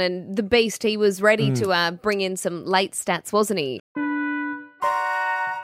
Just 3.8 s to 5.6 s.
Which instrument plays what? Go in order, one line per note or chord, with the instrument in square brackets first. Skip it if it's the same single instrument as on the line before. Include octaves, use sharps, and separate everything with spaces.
[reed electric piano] D4 [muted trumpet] B4
[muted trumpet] F#4 [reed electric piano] D5 C6 [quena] A#5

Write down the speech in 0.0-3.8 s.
And the Beast, he was ready mm. to uh, bring in some late stats, wasn't he?